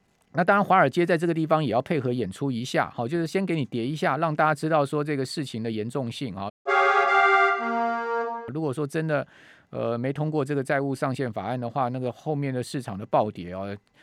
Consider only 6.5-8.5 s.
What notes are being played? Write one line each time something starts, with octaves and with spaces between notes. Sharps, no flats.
G4 G#4 C#5 F5
G4 F5
A#3